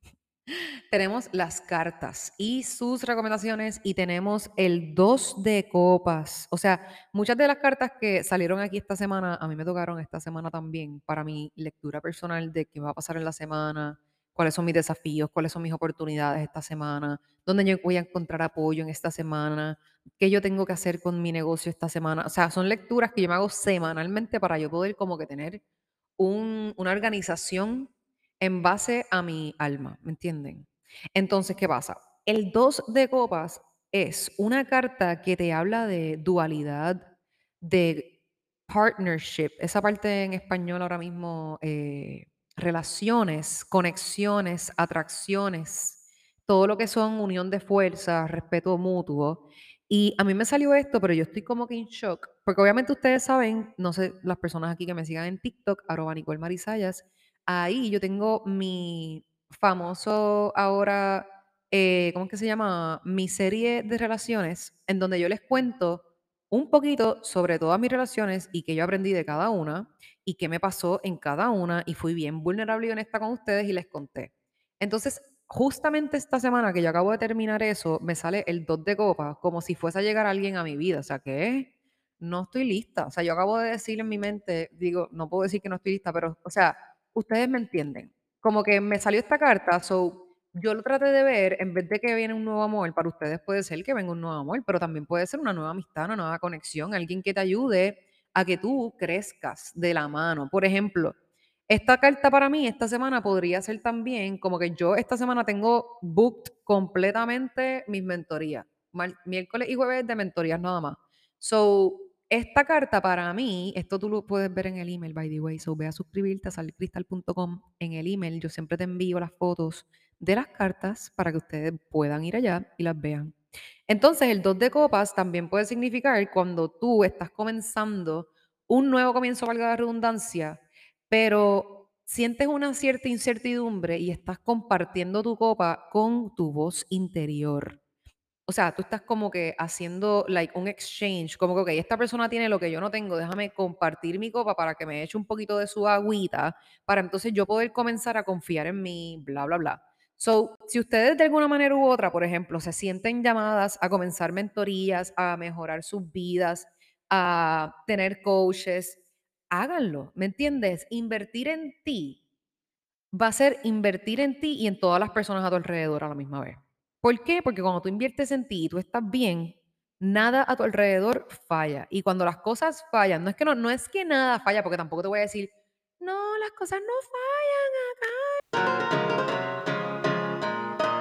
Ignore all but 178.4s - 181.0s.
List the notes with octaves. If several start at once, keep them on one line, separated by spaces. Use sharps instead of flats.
A#2 F#3 A#4
C5
A#4
C#3 F3 G#3
A#4
C5
C3 F#3 C#5
C#3 F3 G#3
C#3 F3 G#3
A#2 G#3
A#2 F#3 D#5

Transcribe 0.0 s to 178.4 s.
tenemos las cartas y sus recomendaciones y tenemos el 2 de copas. O sea, muchas de las cartas que salieron aquí esta semana, a mí me tocaron esta semana también para mi lectura personal de qué va a pasar en la semana, cuáles son mis desafíos, cuáles son mis oportunidades esta semana, dónde yo voy a encontrar apoyo en esta semana, qué yo tengo que hacer con mi negocio esta semana. O sea, son lecturas que yo me hago semanalmente para yo poder como que tener un- una organización en base a mi alma, ¿me entienden? Entonces, ¿qué pasa? El 2 de copas es una carta que te habla de dualidad, de partnership, esa parte en español ahora mismo, eh, relaciones, conexiones, atracciones, todo lo que son unión de fuerzas, respeto mutuo. Y a mí me salió esto, pero yo estoy como que en shock, porque obviamente ustedes saben, no sé, las personas aquí que me sigan en TikTok, arroba Nicole Marisayas, ahí yo tengo mi famoso ahora, eh, ¿cómo es que se llama? Mi serie de relaciones, en donde yo les cuento un poquito sobre todas mis relaciones y qué yo aprendí de cada una y qué me pasó en cada una y fui bien vulnerable y honesta con ustedes y les conté. Entonces, justamente esta semana que yo acabo de terminar eso, me sale el 2 de copa, como si fuese a llegar alguien a mi vida. O sea, que no estoy lista. O sea, yo acabo de decir en mi mente, digo, no puedo decir que no estoy lista, pero, o sea, ustedes me entienden. Como que me salió esta carta, so yo lo traté de ver, en vez de que viene un nuevo amor, para ustedes puede ser que venga un nuevo amor, pero también puede ser una nueva amistad, una nueva conexión, alguien que te ayude a que tú crezcas de la mano. Por ejemplo, esta carta para mí esta semana podría ser también como que yo esta semana tengo booked completamente mis mentorías. Miércoles y jueves de mentorías nada más. So, esta carta para mí, esto tú lo puedes ver en el email, by the way. So, ve a suscribirte a salcristal.com. En el email yo siempre te envío las fotos de las cartas para que ustedes puedan ir allá y las vean. Entonces, el 2 de copas también puede significar cuando tú estás comenzando un nuevo comienzo, valga la redundancia, pero sientes una cierta incertidumbre y estás compartiendo tu copa con tu voz interior. O sea, tú estás como que haciendo like un exchange, como que, ok, esta persona tiene lo que yo no tengo, déjame compartir mi copa para que me eche un poquito de su agüita, para entonces yo poder comenzar a confiar en mí, bla, bla, bla. So, si ustedes de alguna manera u otra, por ejemplo, se sienten llamadas a comenzar mentorías, a mejorar sus vidas, a tener coaches, háganlo, ¿me entiendes? Invertir en ti va a ser invertir en ti y en todas las personas a tu alrededor a la misma vez. ¿Por qué? Porque cuando tú inviertes en ti y tú estás bien, nada a tu alrededor falla. Y cuando las cosas fallan, no es que no, no es que nada falla, porque tampoco te voy a decir, no, las cosas no fallan acá